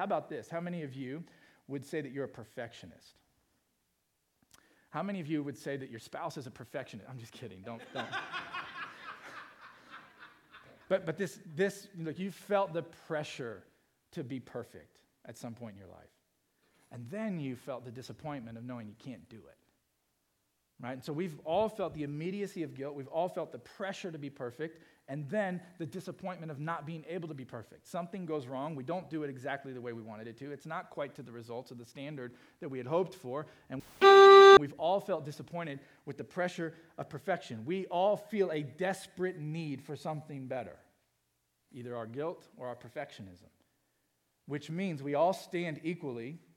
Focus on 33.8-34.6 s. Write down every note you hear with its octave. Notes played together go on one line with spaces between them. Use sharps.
G4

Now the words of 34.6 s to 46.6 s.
we've all felt disappointed with the pressure of perfection. We all feel a desperate need for something better, either our guilt or our perfectionism, which means we all stand equally